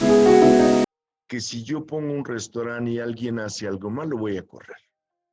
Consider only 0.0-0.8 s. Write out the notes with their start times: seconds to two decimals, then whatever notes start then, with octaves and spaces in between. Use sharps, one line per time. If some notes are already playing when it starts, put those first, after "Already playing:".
Already playing: C#3 G#3 B3 E4
0.08 G#4
0.26 F#4
0.42 C#3 G#3 B3 E4
0.59 D#4